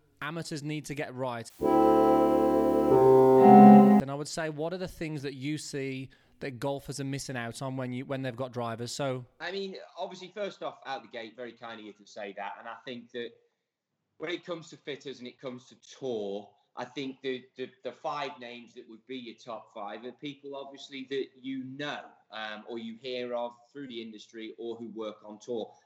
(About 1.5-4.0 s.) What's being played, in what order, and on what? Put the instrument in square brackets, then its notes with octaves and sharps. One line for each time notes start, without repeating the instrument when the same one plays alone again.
[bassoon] D2 [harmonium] C4 E4
[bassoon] C3
[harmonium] C#3 B3 C4 [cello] G#3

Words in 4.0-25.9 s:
And I would say what are the things that you see that golfers are missing out on when you when they've got drivers? So I mean, obviously, first off, out the gate, very kind of you to say that, and I think that when it comes to fitters and it comes to tour, I think the, the, the five names that would be your top five are people obviously that you know um, or you hear of through the industry or who work on tour.